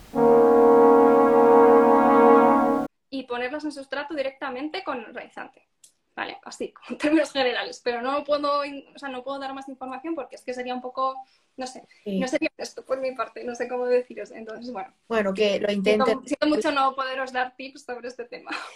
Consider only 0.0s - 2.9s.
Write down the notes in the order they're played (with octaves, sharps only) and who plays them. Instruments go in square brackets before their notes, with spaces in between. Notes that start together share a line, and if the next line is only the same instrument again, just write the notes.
[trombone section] D#3 A#3 B3 C#4